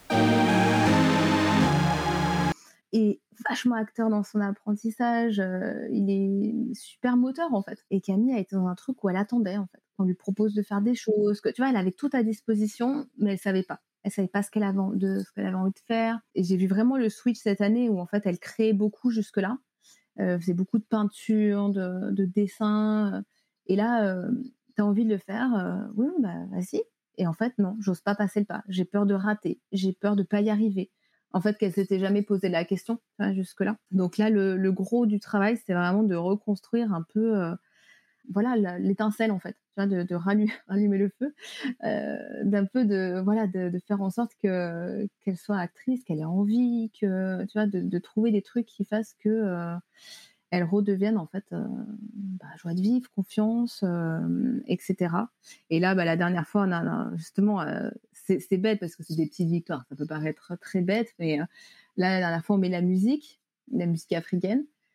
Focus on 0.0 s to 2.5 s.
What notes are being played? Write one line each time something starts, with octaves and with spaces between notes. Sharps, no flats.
A2 F#3 A#3 D#4 G5
G#5
G2 E3 G#3 C4 D#4 A5
D#2 D3 F3 G#5